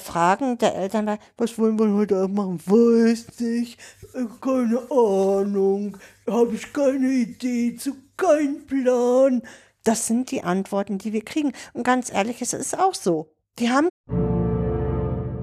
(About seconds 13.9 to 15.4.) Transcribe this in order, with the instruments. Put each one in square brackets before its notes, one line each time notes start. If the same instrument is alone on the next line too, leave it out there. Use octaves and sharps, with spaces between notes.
[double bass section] C2 F2 A#2 D3 F3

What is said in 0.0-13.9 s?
Fragen der Eltern, bei, was wollen wir heute Abend machen? Weiß nicht, keine Ahnung, habe ich keine Idee zu, kein Plan. Das sind die Antworten, die wir kriegen. Und ganz ehrlich, es ist auch so. Die haben